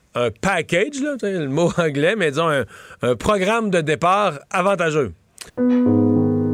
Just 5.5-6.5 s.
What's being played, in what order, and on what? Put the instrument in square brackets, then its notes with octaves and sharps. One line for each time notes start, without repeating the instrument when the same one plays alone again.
[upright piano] B3
G#2
D#3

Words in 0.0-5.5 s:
un, package, là, le mot anglais, mais disons un, programme de départ avantageux.